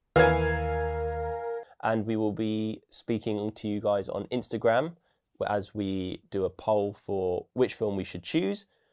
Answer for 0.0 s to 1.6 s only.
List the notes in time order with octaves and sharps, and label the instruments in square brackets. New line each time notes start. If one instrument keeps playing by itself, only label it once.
[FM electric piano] D#2 [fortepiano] E3 [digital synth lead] A#4 [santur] F5 G#5